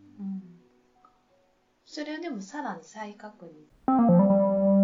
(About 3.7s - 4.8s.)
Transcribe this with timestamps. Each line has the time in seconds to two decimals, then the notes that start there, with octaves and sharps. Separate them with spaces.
3.88 C4
3.99 A#3
4.09 F3
4.19 G3
4.30 G3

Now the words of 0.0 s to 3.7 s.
うんそれをでもさらに再確認